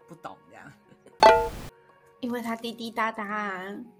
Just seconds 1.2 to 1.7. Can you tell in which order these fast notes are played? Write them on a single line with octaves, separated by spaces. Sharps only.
A5 E5 A#4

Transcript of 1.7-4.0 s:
因为它滴滴答答。